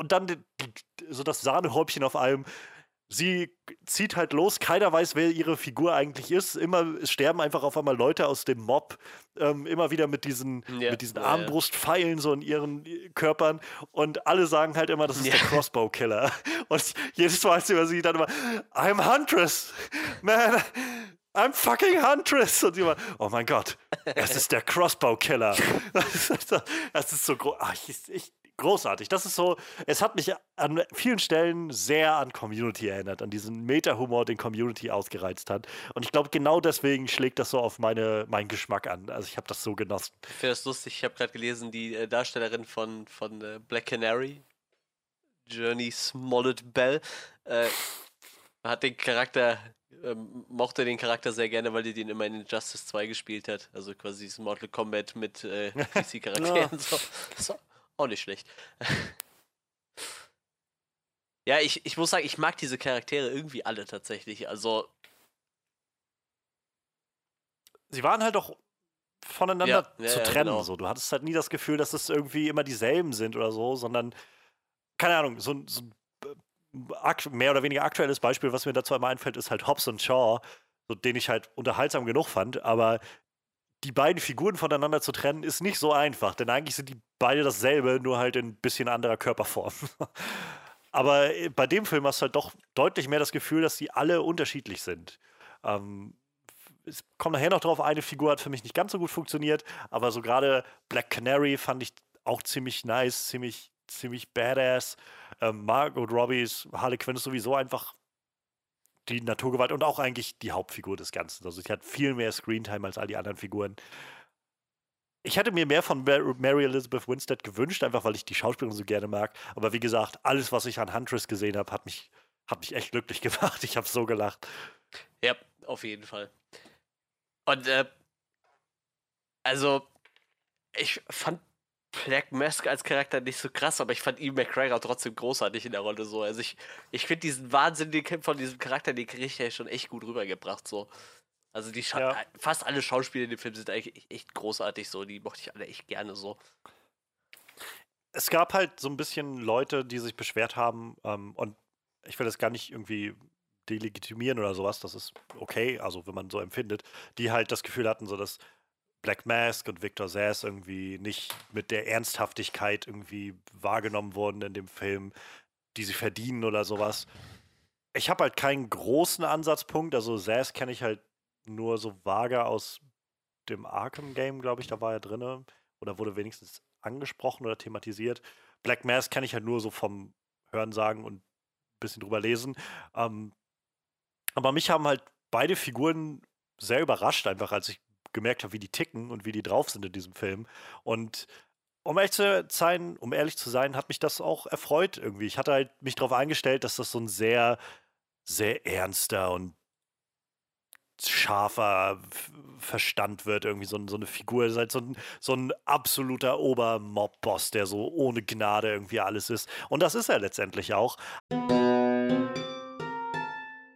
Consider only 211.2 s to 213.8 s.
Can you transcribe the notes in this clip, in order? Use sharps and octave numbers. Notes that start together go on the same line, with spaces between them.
B3
B2
C4
D6
A#4
A5